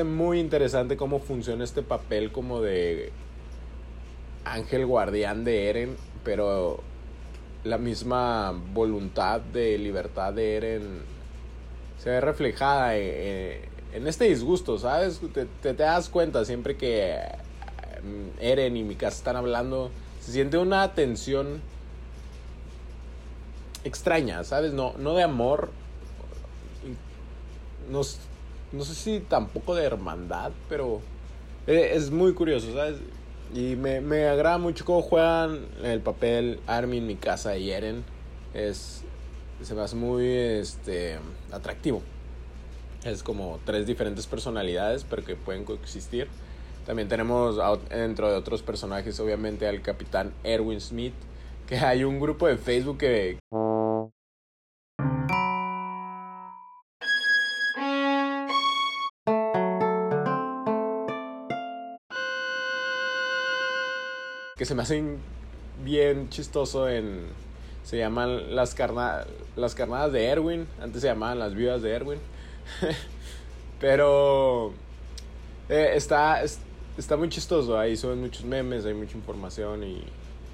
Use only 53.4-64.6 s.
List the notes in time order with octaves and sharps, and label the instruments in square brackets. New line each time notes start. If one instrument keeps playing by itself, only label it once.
[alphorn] A2
[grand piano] D2 C3
[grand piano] F#3 [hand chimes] B5 D7
[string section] G#6
C#4
C#6
[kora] A3
F#3
A4
D3
C4
A3
D5
F5
[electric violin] C5 F#6